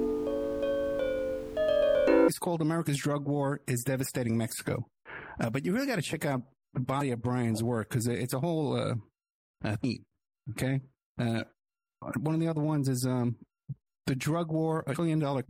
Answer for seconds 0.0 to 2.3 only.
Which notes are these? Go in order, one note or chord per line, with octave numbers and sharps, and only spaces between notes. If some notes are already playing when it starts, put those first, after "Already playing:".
Already playing: B3 D4 F4 A4
C#5
C#5
C5
D#5
D5
C#5
C5
C#4 E4 G4 B4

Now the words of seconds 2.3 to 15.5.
is called "America's Drug War is Devastating Mexico," uh, but you really got to check out the body of Brian's work because it's a whole uh, uh, Okay. Uh, one of the other ones is um, the drug war, a trillion dollar